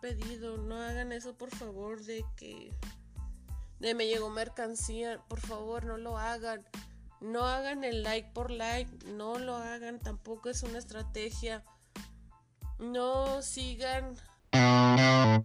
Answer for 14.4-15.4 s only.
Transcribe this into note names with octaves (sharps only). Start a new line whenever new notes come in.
C3
B2
C3
A2